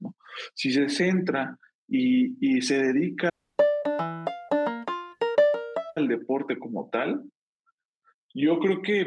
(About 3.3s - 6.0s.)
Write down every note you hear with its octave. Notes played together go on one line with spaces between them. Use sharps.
D5
D4
E3
F5
D4
A#3
F4
A#4
D5
A#4
E5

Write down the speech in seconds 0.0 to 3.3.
¿no? Si se centra y, y se dedica